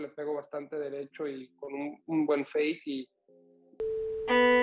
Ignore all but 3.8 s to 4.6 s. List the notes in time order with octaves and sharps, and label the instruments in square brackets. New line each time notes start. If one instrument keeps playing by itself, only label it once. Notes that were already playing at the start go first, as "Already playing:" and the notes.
Already playing: [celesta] A4
[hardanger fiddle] B3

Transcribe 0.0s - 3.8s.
le pego bastante derecho y con un, un buen fade y,